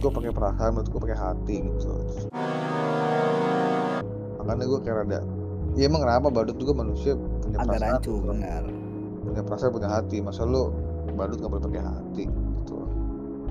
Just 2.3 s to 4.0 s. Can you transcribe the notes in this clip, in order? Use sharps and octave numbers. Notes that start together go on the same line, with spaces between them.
C3 D#3 F#3 A#3 B3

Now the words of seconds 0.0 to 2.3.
gue pakai perasaan, badut gue pakai hati gitu.